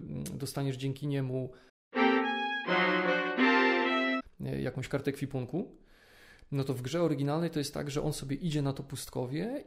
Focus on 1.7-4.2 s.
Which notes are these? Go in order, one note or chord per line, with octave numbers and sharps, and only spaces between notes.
A#3 C4 G4 A4 G5 A#5
G#5
F3 F#3 D#4 F#4 C6
D4 F#4 C5
C4 F4 G4 A#4 C5 A5
C4 E5